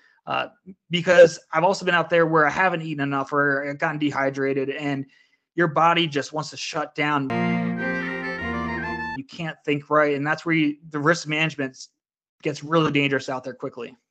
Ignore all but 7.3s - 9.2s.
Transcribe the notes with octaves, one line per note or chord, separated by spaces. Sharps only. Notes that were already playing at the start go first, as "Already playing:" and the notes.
Already playing: A#2 F3 A#3 F5
F3 C4 G4 G5
C5
A4
A#4
A4
E2 E3 A#3 F4 A#4
D5
A#5
G5
A5
A5